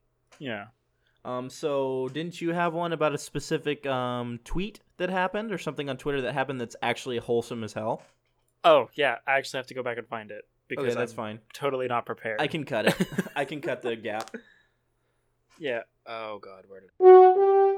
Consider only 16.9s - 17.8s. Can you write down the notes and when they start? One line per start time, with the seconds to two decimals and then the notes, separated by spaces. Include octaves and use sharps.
17.02 F#4
17.36 G4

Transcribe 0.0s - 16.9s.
Yeah. Um, so didn't you have one about a specific um tweet that happened or something on Twitter that happened that's actually wholesome as hell? Oh yeah, I actually have to go back and find it because Okay, that's I'm fine. totally not prepared. I can cut it. I can cut the gap. Yeah. Oh god, where did